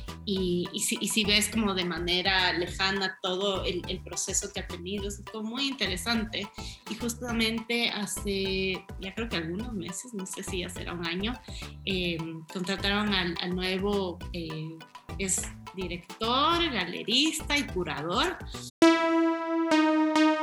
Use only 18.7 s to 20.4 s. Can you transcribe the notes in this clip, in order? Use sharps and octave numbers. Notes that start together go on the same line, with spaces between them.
E4
D#4
D#4